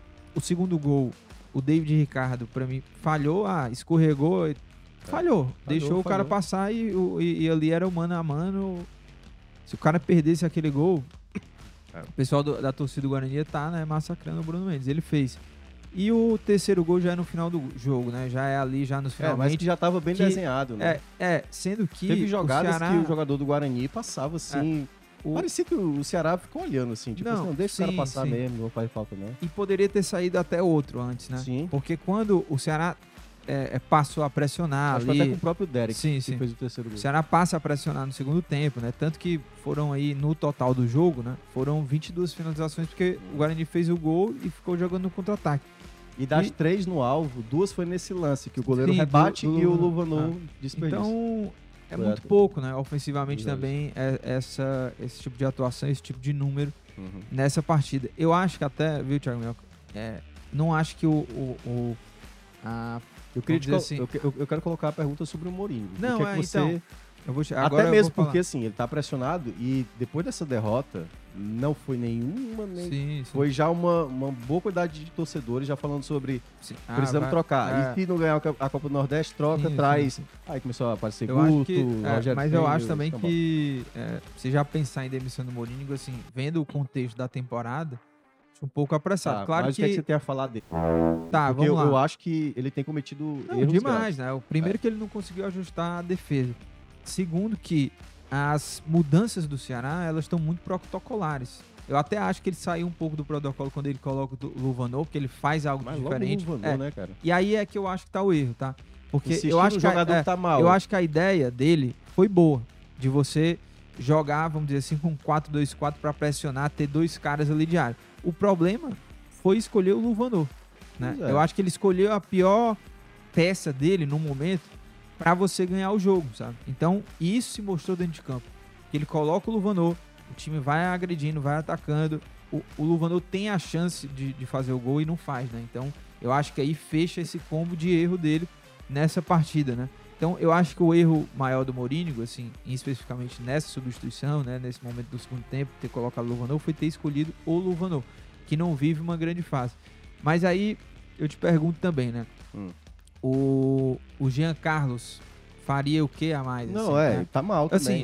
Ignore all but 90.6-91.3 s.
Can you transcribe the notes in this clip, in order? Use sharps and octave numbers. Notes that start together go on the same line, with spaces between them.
E2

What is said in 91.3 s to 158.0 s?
Tá, Porque eu, eu, acho que ele tem cometido não, erros demais, graves. né? O primeiro é. que ele não conseguiu ajustar a defesa. Segundo que as mudanças do Ceará, elas estão muito protocolares. Eu até acho que ele saiu um pouco do protocolo quando ele coloca o Luvanor, porque ele faz algo Mas diferente. Luvanor, é. né, cara? E aí é que eu acho que tá o erro, tá? Porque eu acho que a, é, tá mal. Eu acho que a ideia dele foi boa, de você jogar, vamos dizer assim, com 4-2-4 para pressionar, ter dois caras ali de área. O problema foi escolher o Luvanor, né? É. Eu acho que ele escolheu a pior peça dele no momento para você ganhar o jogo, sabe? Então, isso se mostrou dentro de campo. Ele coloca o Luvanor, o time vai agredindo, vai atacando. O, o tem a chance de, de fazer o gol e não faz, né? Então, eu acho que aí fecha esse combo de erro dele nessa partida, né? Então, eu acho que o erro maior do Mourinho, assim, especificamente nessa substituição, né, nesse momento do segundo tempo, ter colocado o Luvanor, foi ter escolhido o Luvanor, que não vive uma grande fase. Mas aí, eu te pergunto também, né? Hum o, o Jean Carlos faria o que a mais? Não, assim, é, né? tá mal também.